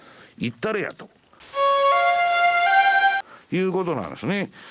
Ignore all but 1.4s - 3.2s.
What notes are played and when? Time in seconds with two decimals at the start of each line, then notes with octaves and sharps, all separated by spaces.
1.55 C#5
1.91 F5
2.29 F5
2.66 G5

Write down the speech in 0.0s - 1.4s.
言ったれやと。